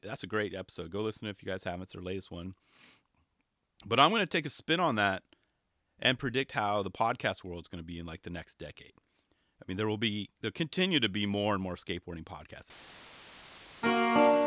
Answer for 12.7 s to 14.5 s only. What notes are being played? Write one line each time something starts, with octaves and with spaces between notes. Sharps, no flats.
A#3 F#4 A#4
D4 F5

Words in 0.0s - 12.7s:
That's a great episode. Go listen if you guys haven't. It's their latest one. But I'm going to take a spin on that and predict how the podcast world is going to be in like the next decade. I mean, there will be there'll continue to be more and more skateboarding podcasts.